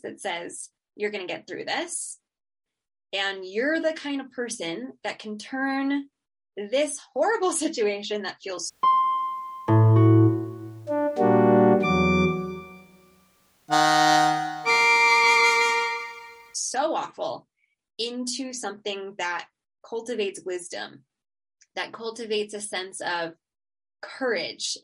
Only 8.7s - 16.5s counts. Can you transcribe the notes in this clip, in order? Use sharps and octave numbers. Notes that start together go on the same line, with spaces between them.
C6
A2
F#4
D4
A#2 G3 A#3 D4 F#4
E2 F#3 D6
D#3 F#5
A#4 D6 C7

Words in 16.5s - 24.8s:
so awful into something that cultivates wisdom that cultivates a sense of courage